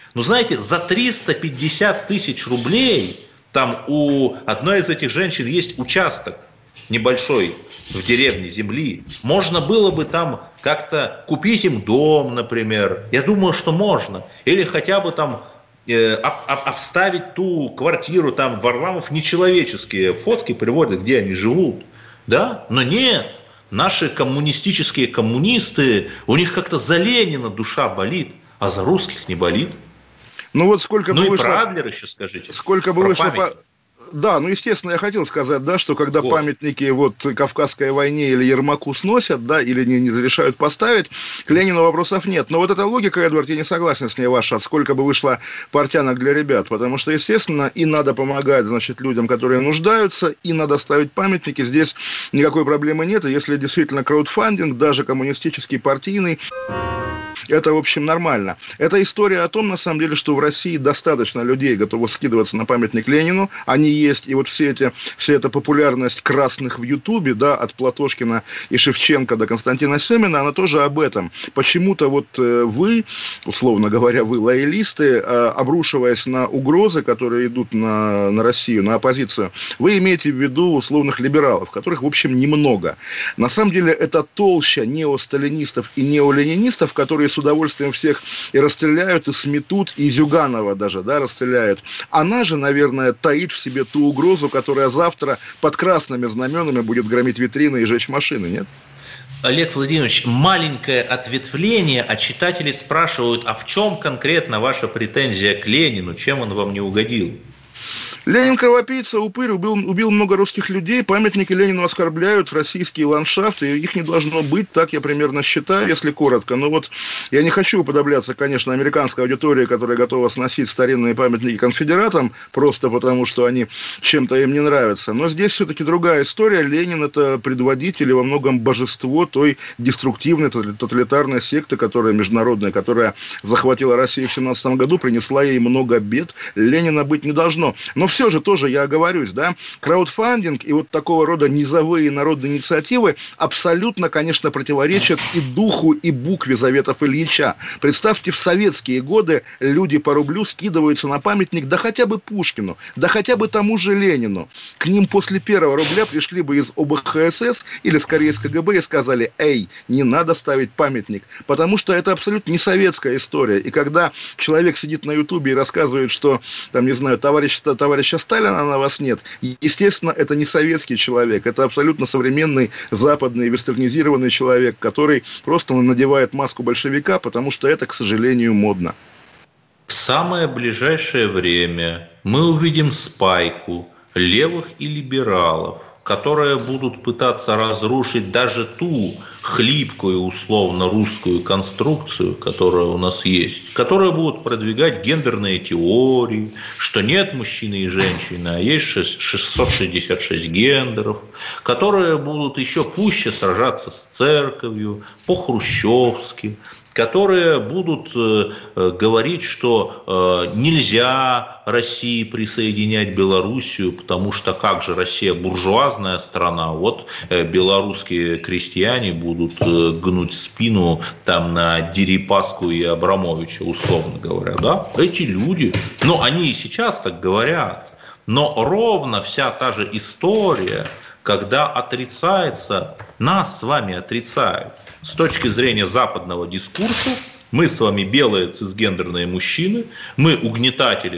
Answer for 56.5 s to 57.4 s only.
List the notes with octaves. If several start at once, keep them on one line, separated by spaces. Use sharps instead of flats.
C5 D#6
D#1 E2 G#2 A#3 F#4
D#4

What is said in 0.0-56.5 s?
Но знаете, за 350 тысяч рублей там у одной из этих женщин есть участок небольшой в деревне земли. Можно было бы там как-то купить им дом, например. Я думаю, что можно. Или хотя бы там э, обставить ту квартиру, там Варламов нечеловеческие фотки приводят, где они живут. Да? Но нет, наши коммунистические коммунисты, у них как-то за Ленина душа болит, а за русских не болит. Ну вот сколько ну бы и вышло... про Адлер еще скажите. Сколько бы вышло... По да, ну, естественно, я хотел сказать, да, что когда вот. памятники вот Кавказской войне или Ермаку сносят, да, или не, не решают поставить, к Ленину вопросов нет. Но вот эта логика, Эдвард, я не согласен с ней ваша, сколько бы вышло портянок для ребят, потому что, естественно, и надо помогать, значит, людям, которые нуждаются, и надо ставить памятники, здесь никакой проблемы нет, и если действительно краудфандинг, даже коммунистический, партийный,